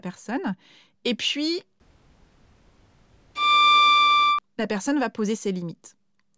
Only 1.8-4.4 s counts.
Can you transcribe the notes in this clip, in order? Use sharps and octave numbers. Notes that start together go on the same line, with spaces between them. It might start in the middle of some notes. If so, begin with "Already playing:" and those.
D6